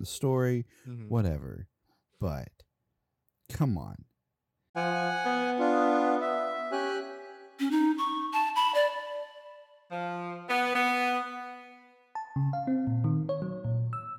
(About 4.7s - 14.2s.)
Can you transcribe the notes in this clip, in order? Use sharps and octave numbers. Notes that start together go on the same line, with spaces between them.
F3 F#5 G#5
B3
D4 F4
E5
C#4 G4 G#5 F#6
C#4
D#4
C#6
A5
B5
D5
F3
B3
B3
A5
C#3
F5
C4
A#2
D#3
C#5
F#3
A#2
E6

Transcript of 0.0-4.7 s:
the story, Mhm. whatever. But come on.